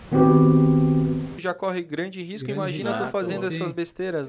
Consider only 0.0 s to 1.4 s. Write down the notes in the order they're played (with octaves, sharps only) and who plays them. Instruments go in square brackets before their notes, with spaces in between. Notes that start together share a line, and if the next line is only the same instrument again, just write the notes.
[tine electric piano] D#3 B3 C4 F#4 G4 B4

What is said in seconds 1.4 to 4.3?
já corre grande risco. Grande Imagina tu fazendo Sim. essas besteiras,